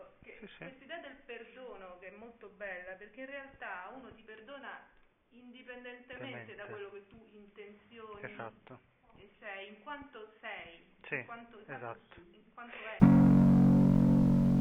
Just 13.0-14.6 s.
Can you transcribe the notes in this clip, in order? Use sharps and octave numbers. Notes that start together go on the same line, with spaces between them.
C#3 F#3 A#3 C#4